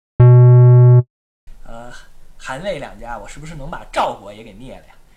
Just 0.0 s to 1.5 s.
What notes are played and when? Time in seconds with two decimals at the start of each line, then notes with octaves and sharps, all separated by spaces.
0.20 B2